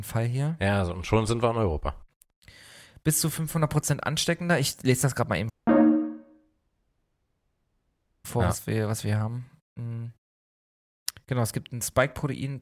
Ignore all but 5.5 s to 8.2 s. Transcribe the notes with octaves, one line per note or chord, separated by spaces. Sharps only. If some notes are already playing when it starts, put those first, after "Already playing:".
A#3 D#4 C#5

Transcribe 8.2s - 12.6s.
vor, Ja. was wir, was wir haben. Mhm. Genau, es gibt ein Spike-Protein